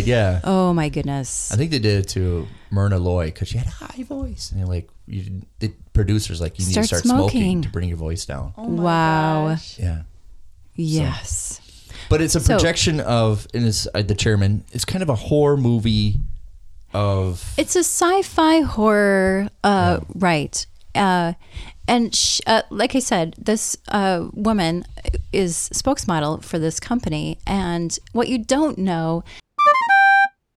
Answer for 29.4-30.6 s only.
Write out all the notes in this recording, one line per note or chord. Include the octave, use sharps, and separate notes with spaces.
D6
D5
C6
A#5
G5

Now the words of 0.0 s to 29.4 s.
Yeah. Oh my goodness. I think they did it to Myrna Loy because she had a high voice, and like, you, the producers like you need Start to start smoking. smoking. to bring your voice down. wow. Yeah. Yes. But it's a So- projection of, and it's uh, the chairman. It's kind of a horror movie of It's a sci-fi horror, uh, right? Uh, and sh- uh, like I said, this uh, woman is spokesmodel for this company, and what you don't know